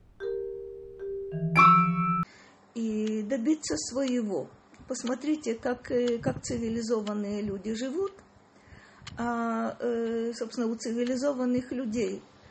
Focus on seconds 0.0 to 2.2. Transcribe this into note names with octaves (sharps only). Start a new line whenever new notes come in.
G4 A#4
G4
D#3 E3
F3 C#6 E6 D7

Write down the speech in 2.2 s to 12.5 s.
и добиться своего. Посмотрите, как, э, как цивилизованные люди живут– а, э, собственно, у цивилизованных людей,